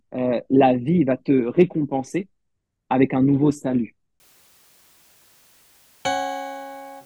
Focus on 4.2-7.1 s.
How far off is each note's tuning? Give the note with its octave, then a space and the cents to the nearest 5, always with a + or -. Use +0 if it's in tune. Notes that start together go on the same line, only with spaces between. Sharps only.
C#4 -20 F#5 +15